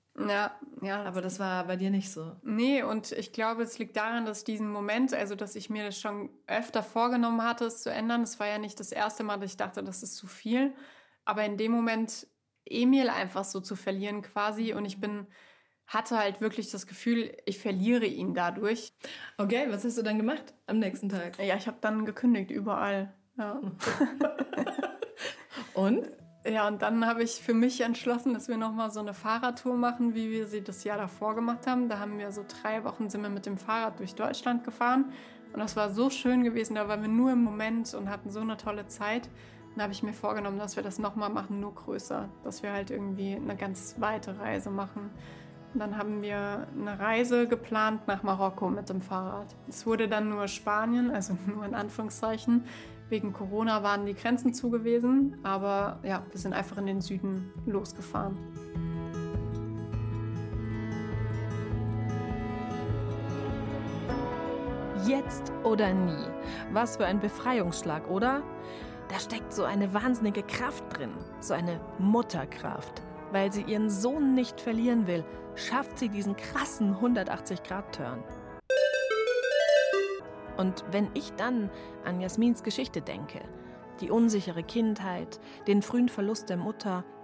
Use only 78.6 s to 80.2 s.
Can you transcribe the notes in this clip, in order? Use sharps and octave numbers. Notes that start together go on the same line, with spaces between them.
C5
D5
C5
A4
B4
C5
D5
E5
D5
C5
G4